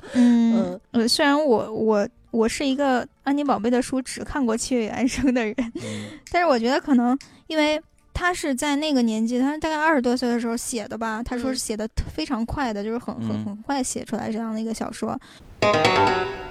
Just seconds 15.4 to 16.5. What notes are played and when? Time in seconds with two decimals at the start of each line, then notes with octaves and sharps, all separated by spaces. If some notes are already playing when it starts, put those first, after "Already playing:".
15.62 G#3
15.73 D#3
15.85 F#3
15.96 G2
16.07 F#3